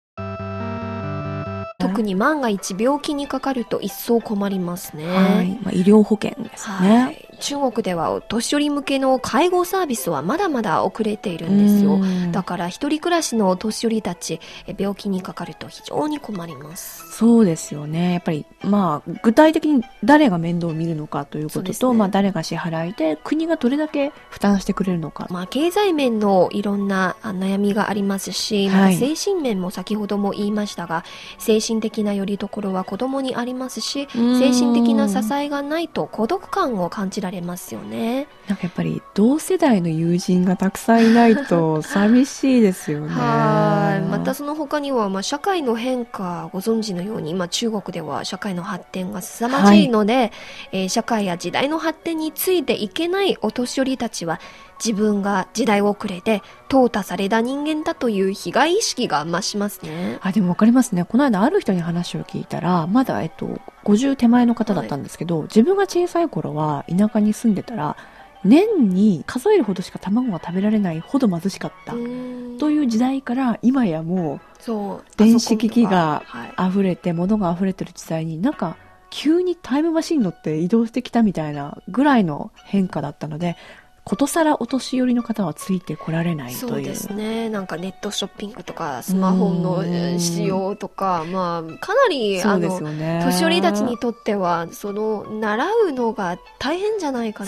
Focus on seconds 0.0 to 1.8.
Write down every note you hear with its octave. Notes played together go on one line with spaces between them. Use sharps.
G2 E5
G2
A#3
G2
D3
G2
G2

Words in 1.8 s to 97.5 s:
特に万が一病気にかかると一層困りますね。はい。まあ医療保険ですはね。い、中国ではお年寄り向けの介護サービスはまだまだ遅れているんですよ。うん。だから一人暮らしのお年寄りたちえ病気にかかると非常に困ります。そうですよね。やっぱり、まあ、具体的に誰が面倒を見るのかということと、ね。まあ、誰が支払いで、国がどれだけ負担してくれるのか。まあ経済面のいろんなあ悩みがありますし、はい。精神面も先ほども言いましたが精神的な拠り所は子供にありますしうん。精神的な支えがないと孤独感を感じられますよねなんかやっぱり、同世代の友人がたくさんいないと 寂しいですよね。はい。またその他には、まあ、社会の変化、ご存知のように、今中国では社会の発展が凄まじいので、えー社会や時代の発展についていけないお年寄りたちは、自分が時代遅れで淘汰された人間だという被害意識が増しますね。あ、でもわかりますね。この間ある人に話を聞いたら、まだ、えっと、50手前の方だったんですけど、自分が小さい頃は田舎に住んでたら、年に数えるほどしか卵が食べられないほど貧しかった。という時代から、今やもそう。電子機器が溢れて、物が溢れてる時代になんか、急にタイムマシン乗って移動してきたみたいなぐらいの変化だったので、ことさらお年寄りの方はついてこられないという。そうですね。なんかネットショッピングとか、スマホのえー使用とか、まあ、かなり、あの、よね。年寄りたちにとっては、その、習うのが大変じゃないかな。